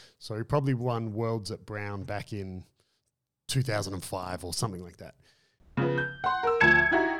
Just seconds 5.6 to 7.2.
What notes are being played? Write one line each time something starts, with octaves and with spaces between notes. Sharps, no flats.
C#3 F3 B3
G6
F#5 C6
A#4 E6
D2 F3 A5 G#6 C#7 E7
D#4 E4 F#4 G4 A#5